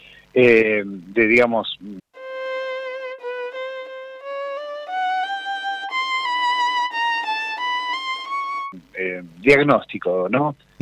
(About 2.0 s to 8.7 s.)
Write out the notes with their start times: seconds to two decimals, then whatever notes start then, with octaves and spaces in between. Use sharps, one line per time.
2.20 C5
3.21 B4
3.55 C5
3.89 C5
4.23 C#5
4.57 D5
4.90 F#5
5.23 G5
5.91 C6
6.25 B5
6.93 A#5
7.26 A5
7.60 B5
7.93 C6
8.28 C#6